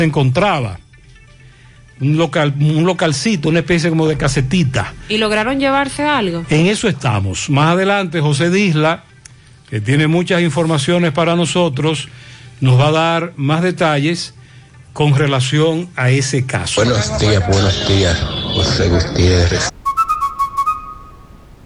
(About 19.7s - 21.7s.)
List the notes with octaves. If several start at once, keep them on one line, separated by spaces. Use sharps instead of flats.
C#6
E6
D#6
C#6
C#6
C#6
D#6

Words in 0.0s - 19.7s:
encontraba. un local, un localcito, una especie como de casetita. ¿Y lograron llevarse algo? En eso estamos. Más adelante, José Disla, que tiene muchas informaciones para nosotros, nos va a dar más detalles con relación a ese caso. Buenos días, buenos días, José Gutiérrez.